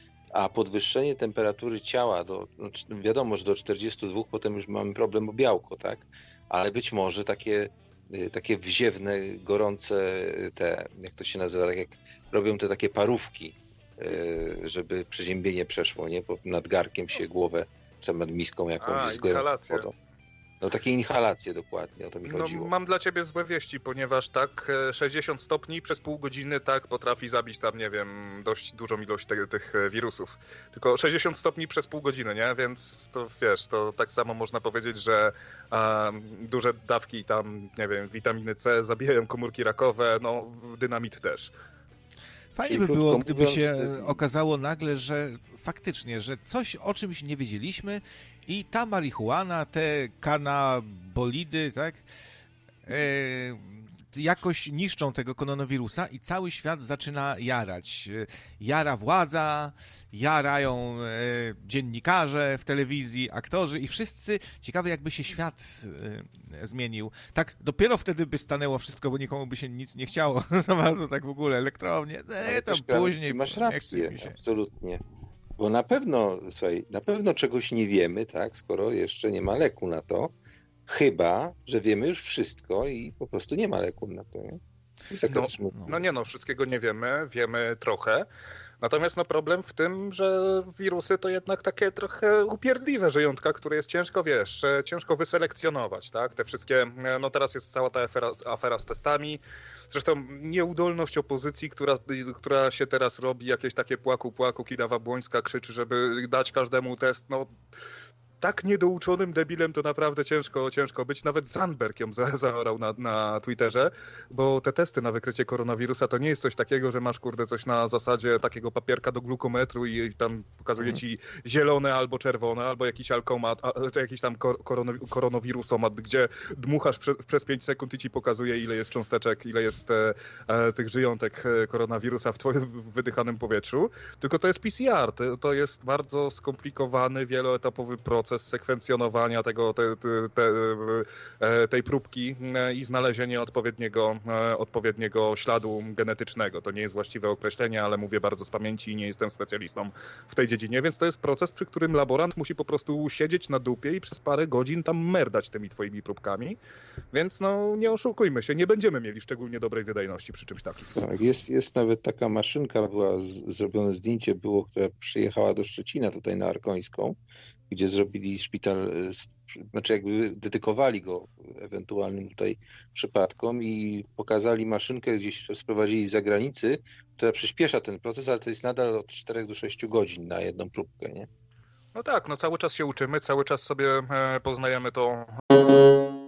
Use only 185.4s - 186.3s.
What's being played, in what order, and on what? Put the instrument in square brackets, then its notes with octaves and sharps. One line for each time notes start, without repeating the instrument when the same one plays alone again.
[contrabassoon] C#3
C#3